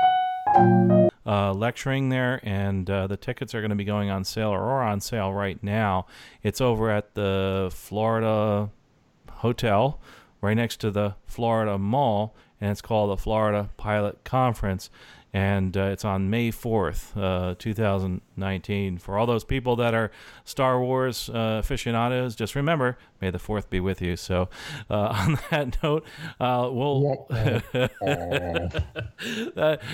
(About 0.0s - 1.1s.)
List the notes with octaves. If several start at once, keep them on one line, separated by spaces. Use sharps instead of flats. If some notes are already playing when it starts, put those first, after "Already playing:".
Already playing: F#5
G#5
A#2 F#3 A#3 G5
D#5